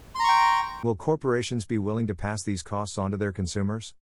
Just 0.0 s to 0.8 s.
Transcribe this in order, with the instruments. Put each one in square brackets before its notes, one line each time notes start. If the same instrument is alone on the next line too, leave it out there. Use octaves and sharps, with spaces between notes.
[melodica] C6
A#5
C#6
G5